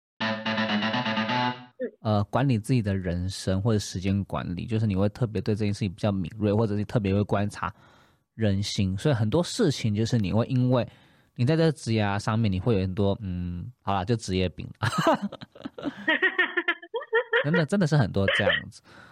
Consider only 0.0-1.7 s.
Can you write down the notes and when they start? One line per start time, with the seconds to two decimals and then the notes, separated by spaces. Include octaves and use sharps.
0.21 A2
0.46 A2
0.58 A2
0.69 G#2
0.82 A2
0.93 B2
1.06 A2
1.17 A2
1.29 B2